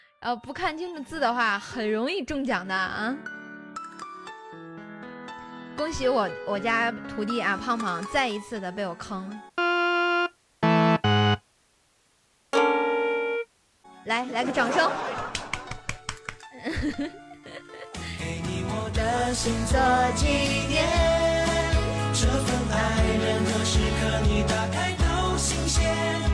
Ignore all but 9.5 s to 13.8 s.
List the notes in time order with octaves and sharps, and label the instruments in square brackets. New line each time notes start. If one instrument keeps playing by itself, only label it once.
[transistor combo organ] F4
E3 A3
G#2 F#5
[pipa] D3 A#3 C#4 [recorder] A#4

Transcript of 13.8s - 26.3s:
来来个掌声。给你我的心做纪念，这份爱任何时刻你打开都新鲜，